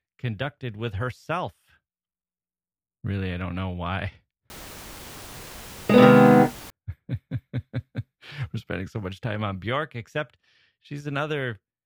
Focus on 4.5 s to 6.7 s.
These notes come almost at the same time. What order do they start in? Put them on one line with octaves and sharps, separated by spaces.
G#3 B3 C3 D#3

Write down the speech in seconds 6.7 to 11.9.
we're spending so much time on Björk, except she's another